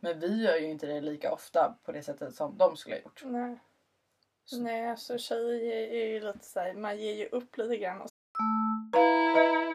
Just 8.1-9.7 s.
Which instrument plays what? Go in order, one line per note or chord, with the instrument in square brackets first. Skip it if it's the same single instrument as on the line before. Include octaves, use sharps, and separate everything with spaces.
[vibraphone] A3 E6
[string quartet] E4 [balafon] B4 F5 [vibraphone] A#5
[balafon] B4 D#5 E5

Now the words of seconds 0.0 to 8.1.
Men vi gör ju inte det lika ofta på det sättet som de skulle ha gjort. Nej. Så- Nej, alltså tjejer är ju lite såhär, man ger ju upp lite grann och